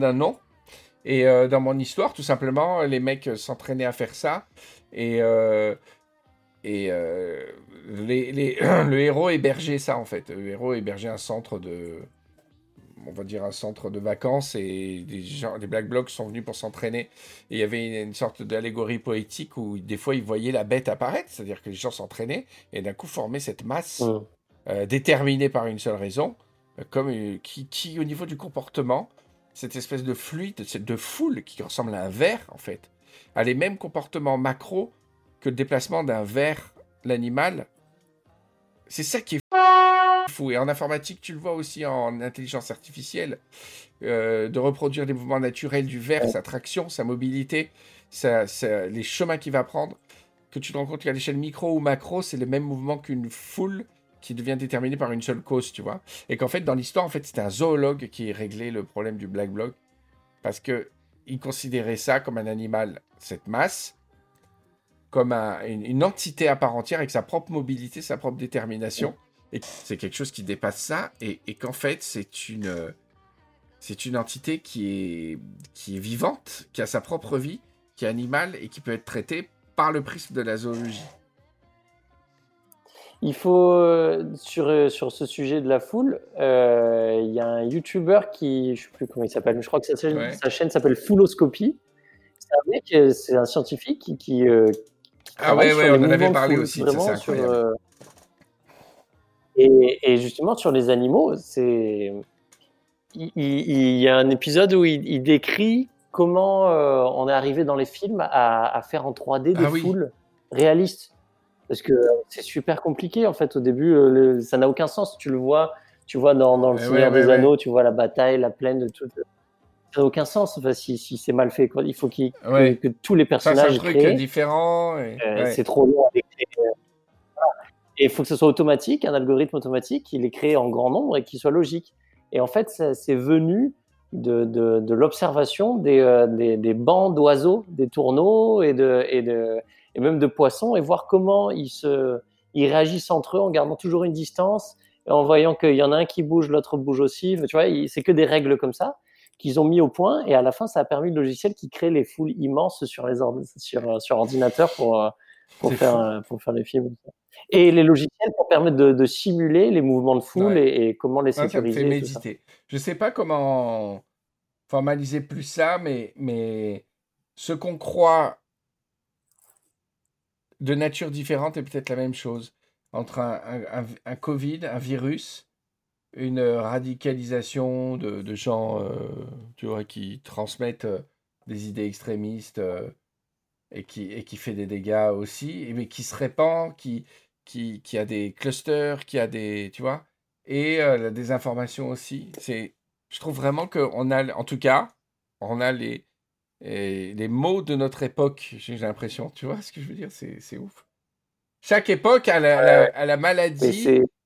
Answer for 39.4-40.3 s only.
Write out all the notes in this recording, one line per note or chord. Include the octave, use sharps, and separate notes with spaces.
F#4